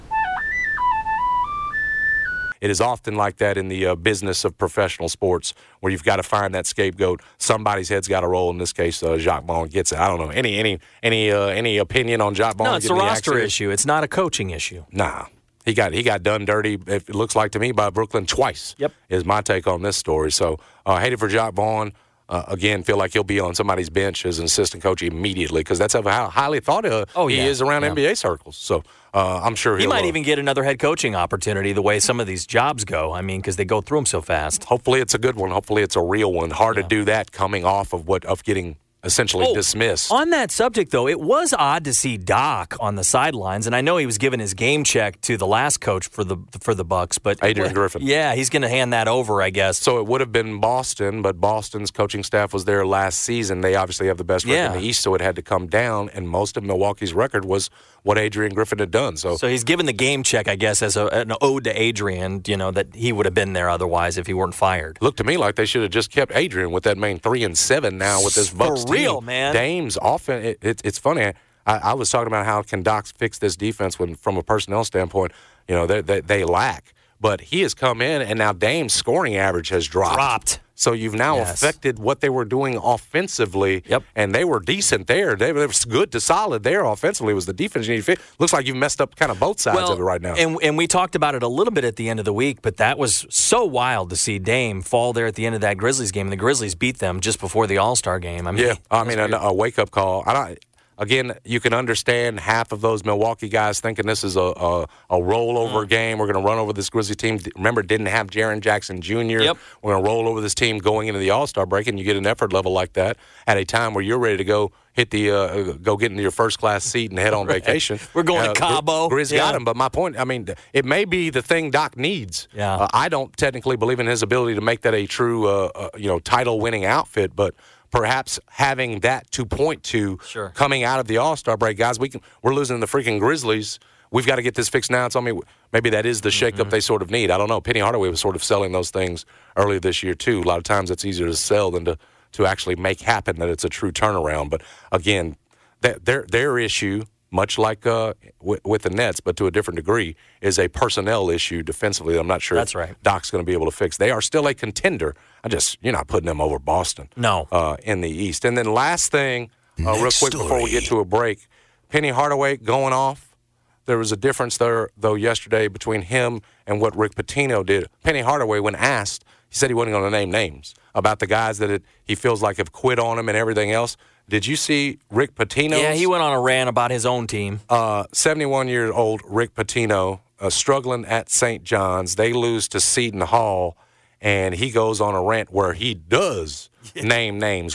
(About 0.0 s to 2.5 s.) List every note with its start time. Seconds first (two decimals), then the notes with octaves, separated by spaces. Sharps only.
0.10 A5
0.24 F#5
0.37 A6
0.51 B6
0.64 A6
0.77 B5
0.91 A5
1.04 A5
1.18 B5
1.44 D6
1.71 A6
2.25 F#6